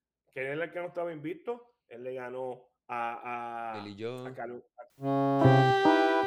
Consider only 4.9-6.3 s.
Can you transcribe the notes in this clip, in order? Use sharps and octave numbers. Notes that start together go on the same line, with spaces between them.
C#3
C3 E4 G4
D#4 E4 B4